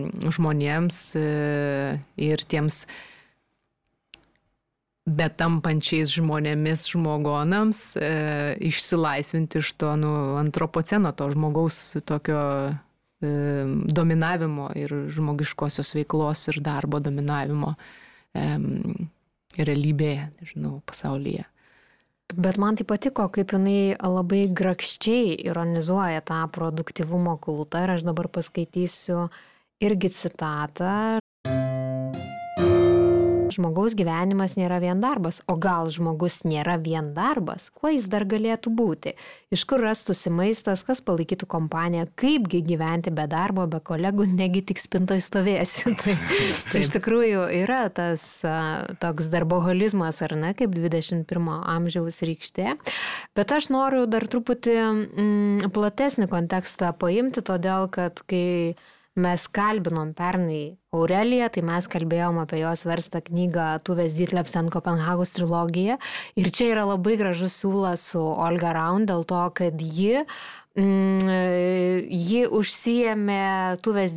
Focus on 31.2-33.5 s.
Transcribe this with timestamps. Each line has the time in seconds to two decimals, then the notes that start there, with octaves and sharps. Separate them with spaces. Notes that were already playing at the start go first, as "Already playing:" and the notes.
31.45 C3
32.14 F5
32.57 E2 G#2 F4 D5 D#5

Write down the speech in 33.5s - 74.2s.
žmogaus gyvenimas nėra vien darbas, o gal žmogus nėra vien darbas, kuo jis dar galėtų būti, iš kur rastųsi maistas, kas palaikytų kompaniją, kaipgi gyventi be darbo, be kolegų, negi tik spintoj stovėsi. tai, tai iš tikrųjų yra tas toks darboholizmas, ar ne, kaip 21 amžiaus rykštė. Bet aš noriu dar truputį mm, platesnį kontekstą paimti, todėl kad kai mes kalbinom pernai Aureliją, tai mes kalbėjom apie jos verstą knygą Tuves Ditlepsen Kopenhagos trilogija. Ir čia yra labai gražus siūlas su Olga Raun dėl to, kad ji mm, ji užsijėmė Tuves